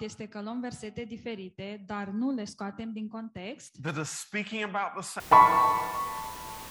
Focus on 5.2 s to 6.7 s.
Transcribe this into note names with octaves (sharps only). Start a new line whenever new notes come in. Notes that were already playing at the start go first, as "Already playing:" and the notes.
A5 B5 C#6